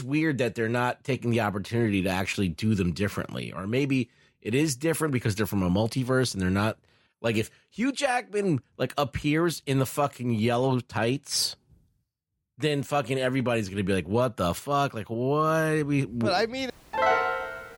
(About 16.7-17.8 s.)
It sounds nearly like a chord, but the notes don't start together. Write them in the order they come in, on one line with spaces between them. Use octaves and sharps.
A5 C5 E5 F#5 A#4